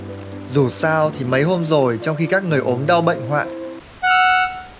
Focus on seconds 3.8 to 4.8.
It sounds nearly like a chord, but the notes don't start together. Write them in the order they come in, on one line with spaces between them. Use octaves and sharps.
F#5 F6 E6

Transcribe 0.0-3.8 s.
Dù sao thì mấy hôm rồi trong khi các người ốm đau bệnh hoạn,